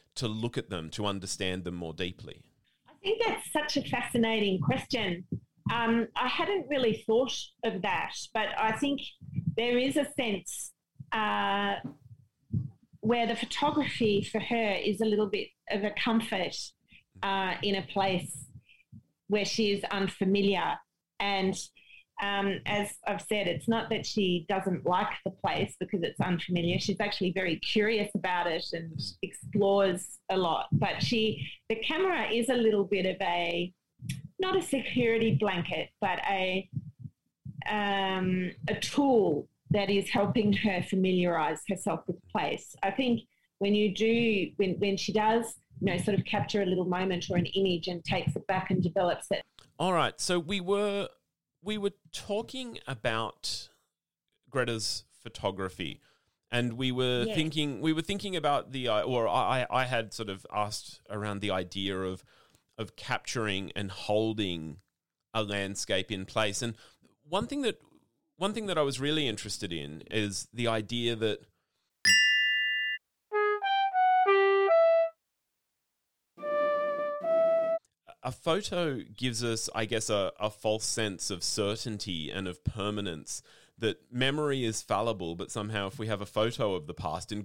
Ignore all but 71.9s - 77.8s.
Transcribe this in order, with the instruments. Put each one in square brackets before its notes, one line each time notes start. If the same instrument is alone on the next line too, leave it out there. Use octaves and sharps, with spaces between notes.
[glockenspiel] A6 B6 F7
[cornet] G#4
G5
F#5
G4
E5
[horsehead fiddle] D5
E5